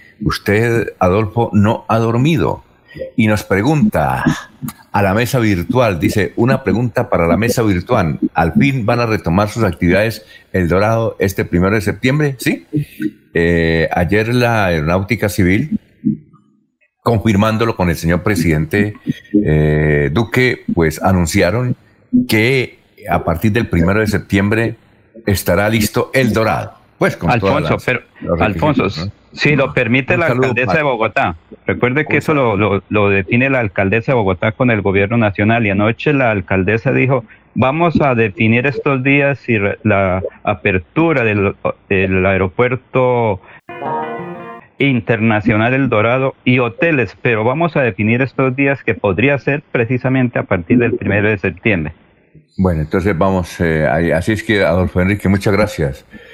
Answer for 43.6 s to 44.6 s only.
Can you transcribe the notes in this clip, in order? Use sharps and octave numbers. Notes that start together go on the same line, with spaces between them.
F4 B4
C#3
D#3 A#3
F4 B4
F3
A#3 F4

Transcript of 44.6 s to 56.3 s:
internacional El Dorado y hoteles, pero vamos a definir estos días que podría ser precisamente a partir del primero de septiembre. Bueno, entonces vamos, eh, así es que Adolfo Enrique, muchas gracias.